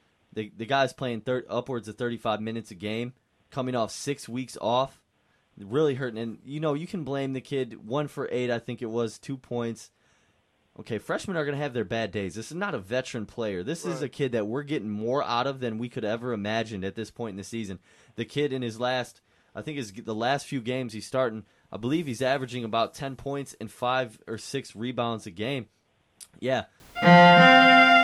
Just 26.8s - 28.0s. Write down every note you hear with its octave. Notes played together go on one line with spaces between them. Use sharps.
F3 F5
C4